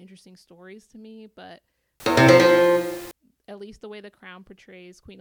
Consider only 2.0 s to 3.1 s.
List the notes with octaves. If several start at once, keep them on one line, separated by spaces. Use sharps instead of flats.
E2
C3
F3
F3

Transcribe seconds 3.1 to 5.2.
at least the way the Crown portrays Queen